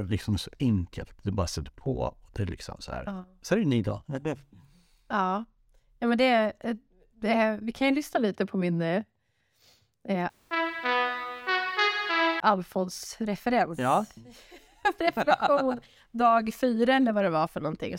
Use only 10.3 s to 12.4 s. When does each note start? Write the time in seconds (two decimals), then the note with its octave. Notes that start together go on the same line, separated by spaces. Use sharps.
10.51 E4
10.84 B3
11.47 F#4
11.78 G#4
12.09 E4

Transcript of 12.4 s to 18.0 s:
Alfons-referens. Ja. Referation dag fyra eller vad det var för någonting.